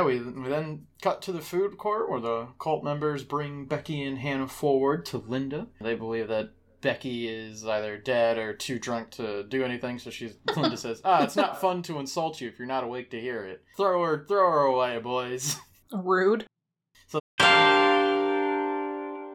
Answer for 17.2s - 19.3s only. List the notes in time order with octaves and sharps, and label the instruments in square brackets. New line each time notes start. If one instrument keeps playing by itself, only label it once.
[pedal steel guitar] D4 A#4 C5 [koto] G4 F5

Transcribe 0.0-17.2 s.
we, we then cut to the food court where the cult members bring Becky and Hannah forward to Linda. They believe that Becky is either dead or too drunk to do anything, so she's Linda says, "Ah, it's not fun to insult you if you're not awake to hear it. Throw her, throw her away, boys." Rude. So